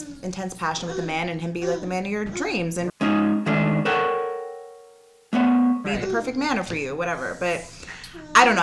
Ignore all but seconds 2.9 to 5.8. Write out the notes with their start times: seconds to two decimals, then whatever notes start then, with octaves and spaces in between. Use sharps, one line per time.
3.01 G#3 C#4 D#4 G#4
3.46 D#3 G#3 A3 C#4 D4
3.85 A4 A#4 C#5 F#5 G5
5.33 A3 B3 C#5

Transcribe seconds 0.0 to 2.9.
intense passion with a man and him be like the man of your dreams and